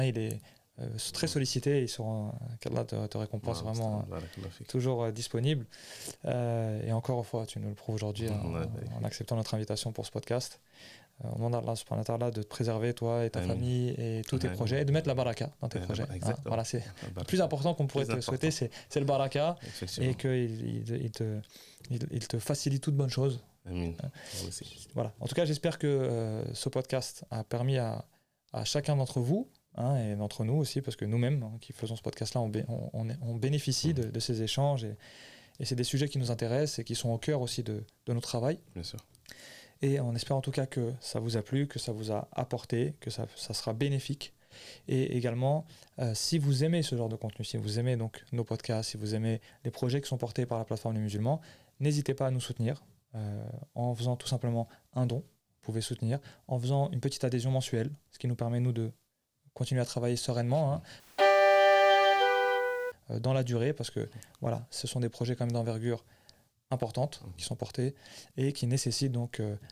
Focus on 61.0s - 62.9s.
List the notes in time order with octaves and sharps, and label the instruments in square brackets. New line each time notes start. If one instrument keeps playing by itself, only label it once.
[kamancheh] G4 [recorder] D5
[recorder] B4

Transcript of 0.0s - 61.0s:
Hein. il est euh, très sollicités. Ils seront, qu'Allah te, te récompense vraiment toujours euh, disponible. Euh, et encore une fois, tu nous le prouves aujourd'hui en, acceptant notre invitation pour ce podcast. on demande à Allah de te préserver, toi et ta famille et tous tes projets, et de mettre la baraka dans tes projets. Hein. voilà, c'est le plus important qu'on pourrait te souhaiter, c'est le baraka et qu'il il, te, il, te facilite toute bonne chose. Voilà. En tout cas, j'espère que ce podcast a permis à, à chacun d'entre vous Hein, et d'entre nous aussi, parce que nous-mêmes hein, qui faisons ce podcast-là, on, bénéficie de, ces échanges et, c'est des sujets qui nous intéressent et qui sont au cœur aussi de, notre travail. Bien sûr. Et on espère en tout cas que ça vous a plu, que ça vous a apporté, que ça, sera bénéfique. Et également, euh, si vous aimez ce genre de contenu, si vous aimez donc nos podcasts, si vous aimez les projets qui sont portés par la plateforme des musulmans, n'hésitez pas à nous soutenir euh, en faisant tout simplement un don. Vous pouvez soutenir en faisant une petite adhésion mensuelle, ce qui nous permet nous de continuer à travailler sereinement hein,